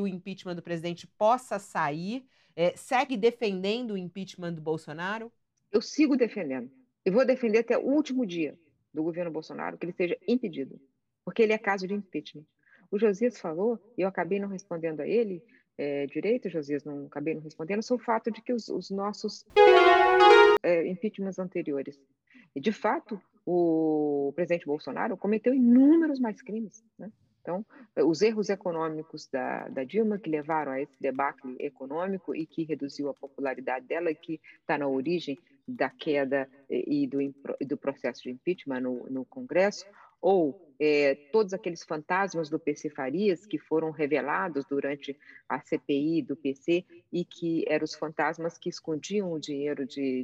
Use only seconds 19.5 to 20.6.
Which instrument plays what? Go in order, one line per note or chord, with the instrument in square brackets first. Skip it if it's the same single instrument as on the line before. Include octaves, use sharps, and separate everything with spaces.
[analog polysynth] G#4 [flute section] B4
[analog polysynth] F#4
[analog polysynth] F4 [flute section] F5
[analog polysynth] F#4 [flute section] G#5
[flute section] B4
[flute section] F4 [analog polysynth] G#4
[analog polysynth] A#4
[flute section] G#4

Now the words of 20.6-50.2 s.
é, impeachments anteriores, e de fato, o presidente Bolsonaro cometeu inúmeros mais crimes, né? Então, os erros econômicos da, da, Dilma que levaram a esse debacle econômico e que reduziu a popularidade dela que está na origem da queda e do, do processo de impeachment no, no Congresso, ou é, todos aqueles fantasmas do PC Farias que foram revelados durante a CPI do PC e que eram os fantasmas que escondiam o dinheiro de,